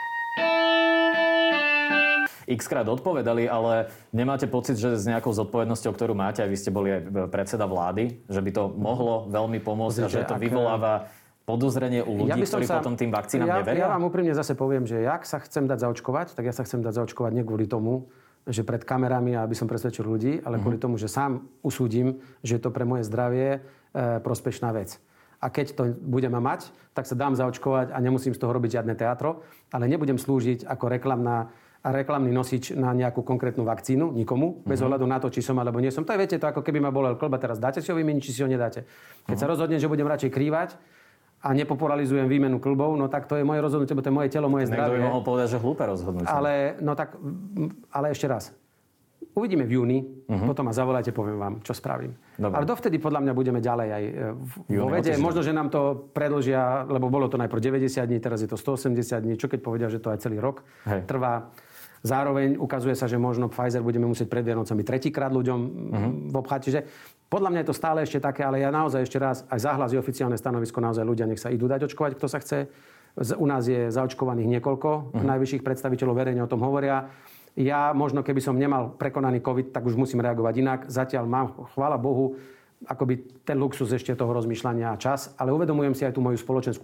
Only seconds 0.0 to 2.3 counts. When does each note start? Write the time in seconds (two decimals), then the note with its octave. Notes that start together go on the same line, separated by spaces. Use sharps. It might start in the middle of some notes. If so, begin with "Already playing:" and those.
Already playing: A#5
0.38 E4 A5
1.14 E4
1.52 D4
1.91 D4 G5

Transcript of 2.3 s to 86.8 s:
x krát odpovedali, ale nemáte pocit, že s nejakou zodpovednosťou, ktorú máte, aj vy ste boli aj predseda vlády, že by to mohlo veľmi pomôcť a že to vyvoláva podozrenie u ľudí, ja ktorí sa, potom tým vakcínam ja, neveria? Ja vám úprimne zase poviem, že jak sa chcem dať zaočkovať, tak ja sa chcem dať zaočkovať nie kvôli tomu, že pred kamerami, aby som presvedčil ľudí, ale kvôli mhm. tomu, že sám usúdim, že je to pre moje zdravie e, prospešná vec. A keď to budem mať, tak sa dám zaočkovať a nemusím z toho robiť žiadne teatro, ale nebudem slúžiť ako reklamná reklamný nosič na nejakú konkrétnu vakcínu, nikomu, bez uh-huh. ohľadu na to, či som alebo nie som. To je, viete, to ako keby ma bolel klba, teraz dáte si ho vymeniť, či si ho nedáte. Keď uh-huh. sa rozhodnem, že budem radšej krývať, a nepopularizujem výmenu klbov, no tak to je moje rozhodnutie, to je moje telo, moje zdravie. Niekto by mohol povedať, že hlúpe rozhodnutie. Ale, no tak, ale ešte raz. Uvidíme v júni, uh-huh. potom ma zavolajte, poviem vám, čo spravím. Dobre. Ale dovtedy podľa mňa budeme ďalej aj e, vo vede. Možno, že nám to predlžia, lebo bolo to najprv 90 dní, teraz je to 180 dní. Čo keď povedia, že to aj celý rok Hej. trvá. Zároveň ukazuje sa, že možno Pfizer budeme musieť pred Vianocami tretíkrát ľuďom uh-huh. v obchate. Že podľa mňa je to stále ešte také, ale ja naozaj ešte raz, aj zahlas je oficiálne stanovisko, naozaj ľudia nech sa idú dať očkovať, kto sa chce. U nás je zaočkovaných niekoľko uh-huh. najvyšších predstaviteľov verejne o tom hovoria. Ja možno, keby som nemal prekonaný COVID, tak už musím reagovať inak. Zatiaľ mám, chvála Bohu, akoby ten luxus ešte toho rozmýšľania a čas, ale uvedomujem si aj tú moju spoločenskú